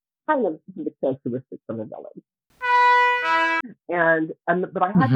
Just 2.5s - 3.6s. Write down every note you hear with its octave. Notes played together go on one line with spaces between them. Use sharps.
B4
E4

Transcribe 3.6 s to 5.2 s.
And, and but I had mm-hmm.